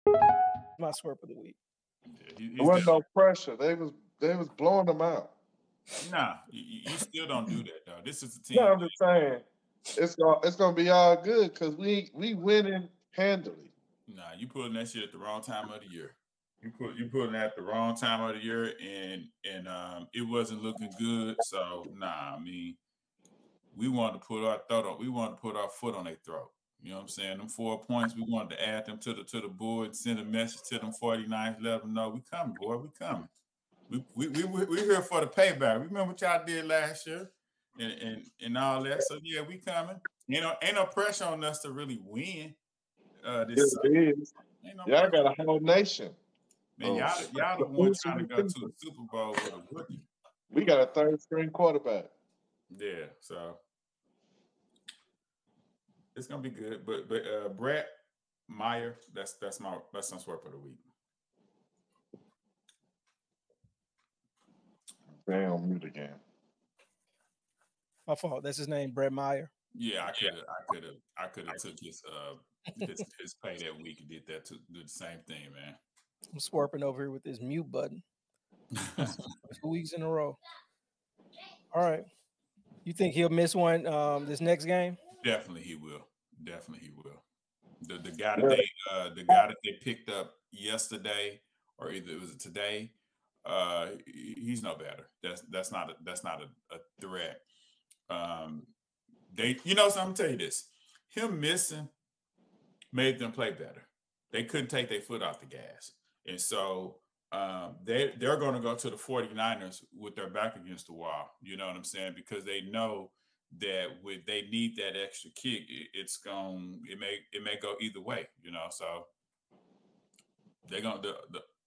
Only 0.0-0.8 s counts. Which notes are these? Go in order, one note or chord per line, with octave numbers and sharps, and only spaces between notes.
G#4
E5
G#5
F#5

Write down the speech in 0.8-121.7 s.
my swerp of the week. Yeah, he- There wasn't no pressure. They was they was blowing them out. Nah, you, you you still don't do that though. This is the team. No, I'm just saying it's gonna it's gonna be all good because we we winning handily. Nah, you pulling that shit at the wrong time of the year. You put you putting that at the wrong time of the year, and and um, it wasn't looking good. So nah, I mean, we wanted to put our throat on. We wanted to put our foot on their throat. You know what I'm saying? Them four points, we wanted to add them to the to the board, send a message to them 49ers, let them know we coming, boy, we coming. We we we we here for the payback. Remember what y'all did last year, and and and all that. So yeah, we coming. You know, ain't no pressure on us to really win. Uh, this Yes, it is. No Y'all got a whole nation. Man, Oh. y'all, y'all the one trying to go to a Super Bowl with a rookie. We got a third string quarterback. Yeah, so it's gonna be good. But but uh Brett Maher, that's that's my that's my swerve for the week. stay on mute again. My fault. That's his name, Brett Maher. Yeah, I could have, I could have, I could have took his uh his, his pay that week and did that to do the same thing, man. I'm swarping over here with this mute button. Two weeks in a row. All right. You think he'll miss one um this next game? Definitely he will. Definitely he will. The the guy that they uh the guy that they picked up yesterday or either it was today, uh he's no better. That's that's not a that's not a, a threat. Um they you know so I'm gonna tell you this. Him missing made them play better. They couldn't take their foot off the gas. And so um, they they're going to go to the 49ers with their back against the wall. You know what I'm saying? Because they know that with they need that extra kick, it, it's going it may it may go either way. You know, so they're going to the, the